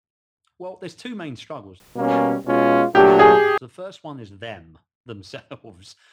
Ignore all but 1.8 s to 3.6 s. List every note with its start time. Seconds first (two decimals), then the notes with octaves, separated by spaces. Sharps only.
1.96 B2 G3 A#3 C#4
2.45 B2 G#3 C#4 F4
2.95 A#2 F#3 A3 D4 G4
3.19 G#4